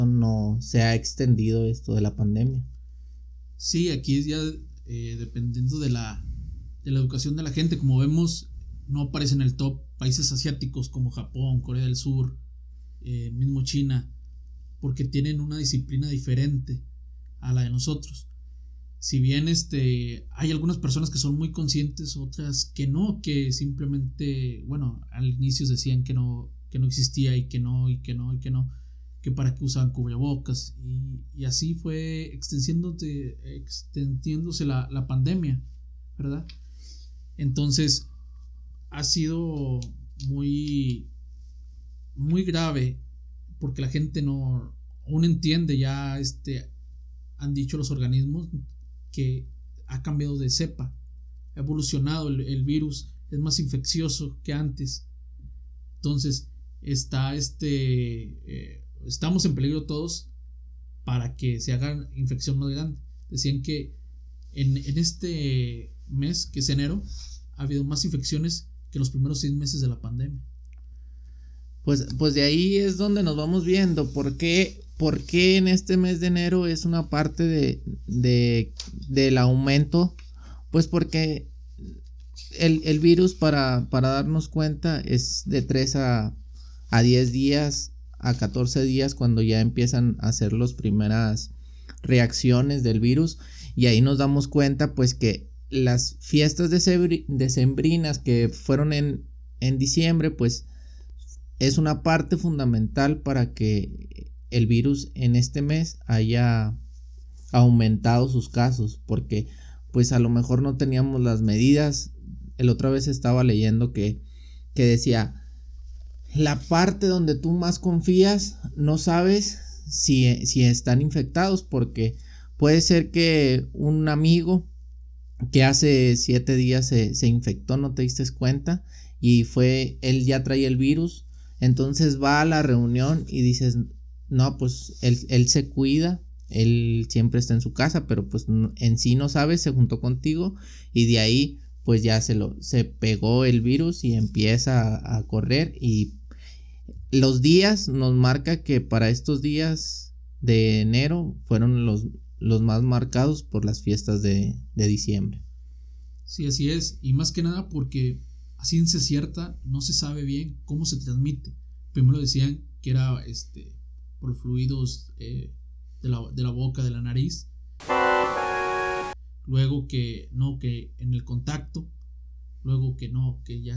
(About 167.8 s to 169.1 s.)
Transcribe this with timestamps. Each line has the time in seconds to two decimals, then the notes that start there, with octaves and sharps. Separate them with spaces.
167.89 C4 F#4 B4 D5 A5 C6
168.36 F#4 A#4 C#5 G#5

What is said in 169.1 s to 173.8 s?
Luego que no, que en el contacto. Luego que no, que ya